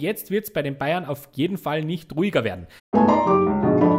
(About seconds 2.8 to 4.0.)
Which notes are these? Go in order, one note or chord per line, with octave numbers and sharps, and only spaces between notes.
C#2 G#2 A3 B3 B4 G#5
D5 A#5 C6
F#1 D#3 G4 D6
C#2
A#1 G#2 B2 D3 G#3
F2 G#2 D4 A4 D5 B5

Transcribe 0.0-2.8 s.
Jetzt wird es bei den Bayern auf jeden Fall nicht ruhiger werden.